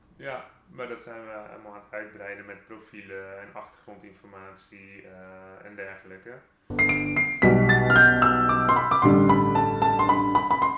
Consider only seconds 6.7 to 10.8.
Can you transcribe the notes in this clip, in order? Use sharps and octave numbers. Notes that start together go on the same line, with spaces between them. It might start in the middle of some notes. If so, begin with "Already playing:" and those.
Already playing: G1 D3
C7
D7
C7
B1 B2 G3 B6
A6
F6
G6
E6
D6
C6
B5
D6
A1 G2 D3 G3 C6
B5
A5
A5
C6
B5
B5
B5
C6